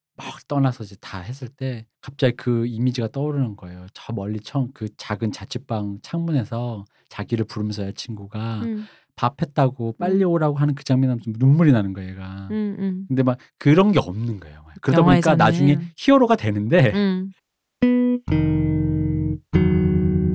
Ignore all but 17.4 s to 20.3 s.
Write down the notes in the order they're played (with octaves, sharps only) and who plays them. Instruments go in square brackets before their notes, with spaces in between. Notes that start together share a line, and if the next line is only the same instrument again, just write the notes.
[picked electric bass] B3
F1 D#3
F#1 E2 D#3 F#3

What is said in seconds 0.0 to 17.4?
막 떠나서 이제 다 했을 때 갑자기 그 이미지가 떠오르는 거예요. 저 멀리 청그 작은 자취방 창문에서 자기를 부르면서 여자친구가 음, 밥 했다고 빨리 오라고 하는 그 장면 하면 좀 눈물이 나는 거예요, 얘가. 음, 음. 근데 막 그런 게 없는 거예요. 그러다 보니까 영화에서는. 나중에 히어로가 되는데 음.